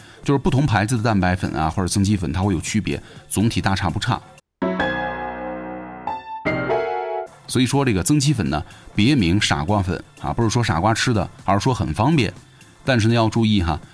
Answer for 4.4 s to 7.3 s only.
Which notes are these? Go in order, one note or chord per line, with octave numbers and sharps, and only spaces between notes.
F#3 E4
B1 D#3 C5 G#5 G#6
A5
A#1 C3 D#4 G4 F6 C7
F#4 A4 A#4 E5 F#5 G#5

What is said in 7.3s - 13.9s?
所以说这个增肌粉呢，别名傻瓜粉啊，不是说傻瓜吃的，而是说很方便。但是呢，要注意哈，